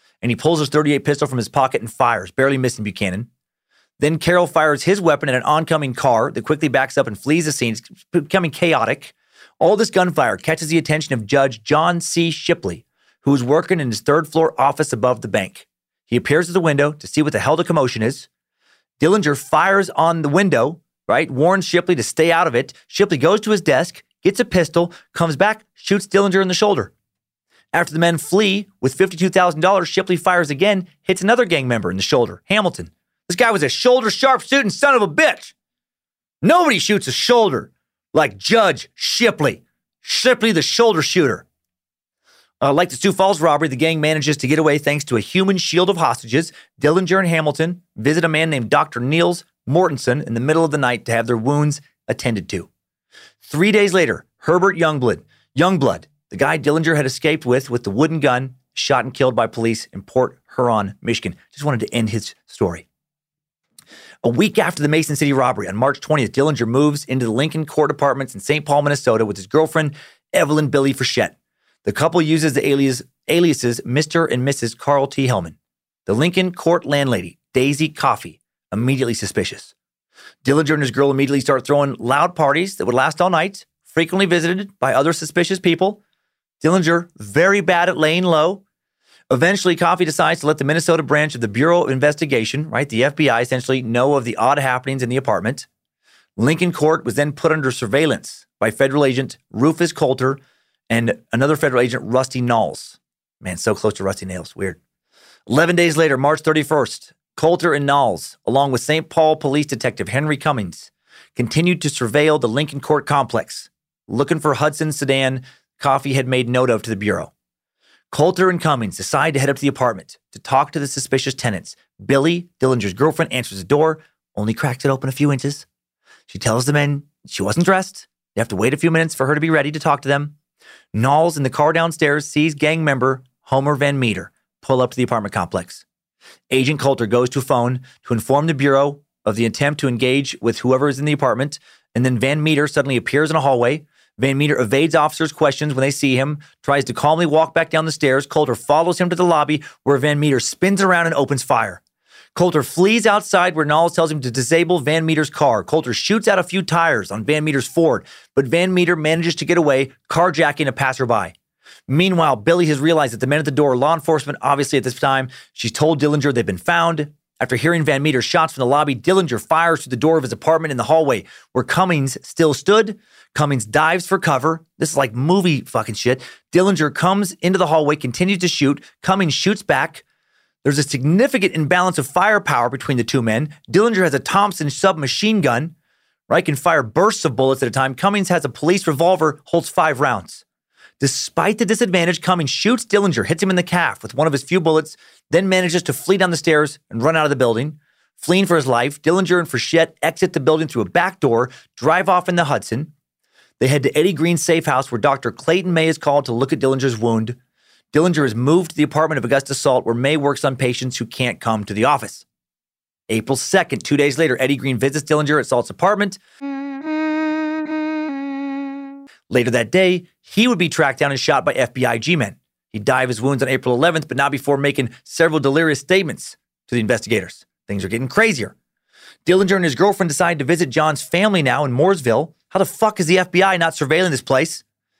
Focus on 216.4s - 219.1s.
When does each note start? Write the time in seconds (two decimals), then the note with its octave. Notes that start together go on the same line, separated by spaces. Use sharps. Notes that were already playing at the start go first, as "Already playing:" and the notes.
Already playing: C#4
216.84 D#4
217.68 D#4
218.09 C#4